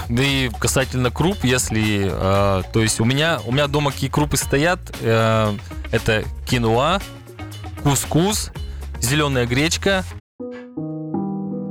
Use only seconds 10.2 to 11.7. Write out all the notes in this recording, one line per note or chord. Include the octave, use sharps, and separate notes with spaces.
B3
D#3
G3
B3